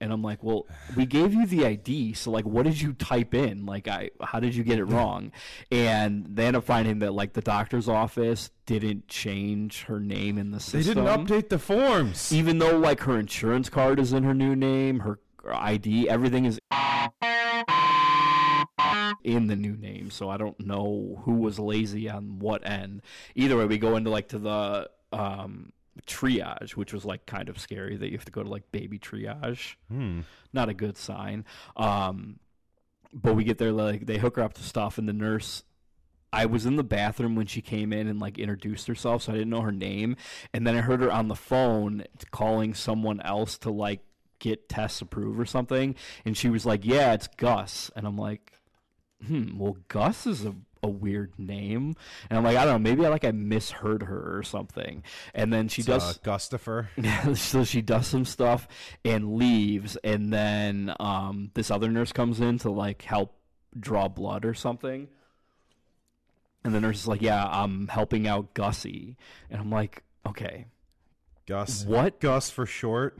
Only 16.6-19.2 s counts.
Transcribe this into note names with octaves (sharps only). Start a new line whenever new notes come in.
A#2 C#3
A#3
D3 E3
F#2 D3
G#3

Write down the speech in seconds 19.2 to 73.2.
in the new name. So I don't know who was lazy on what end. Either way, we go into like to the, um, triage which was like kind of scary that you have to go to like baby triage not a good sign. Um, but we get there, like they hook her up to stuff, and the nurse. I was in the bathroom when she came in and like introduced herself, so I didn't know her name. And then I heard her on the phone calling someone else to like get tests approved or something. And she was like, "Yeah, it's Gus." And I'm like, "Hmm, well, Gus is a." A weird name, and I'm like, I don't know, maybe I like I misheard her or something. And then she does uh, Gustafer. so she does some stuff and leaves and then um, this other nurse comes in to like help draw blood or something and the nurse is like yeah i'm helping out gussie and i'm like okay Gus. What? Gus for short.